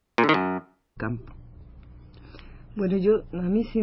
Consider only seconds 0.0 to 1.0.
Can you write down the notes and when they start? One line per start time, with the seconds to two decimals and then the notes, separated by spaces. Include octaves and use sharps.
0.18 A#2
0.24 D3
0.29 D#3
0.34 F#2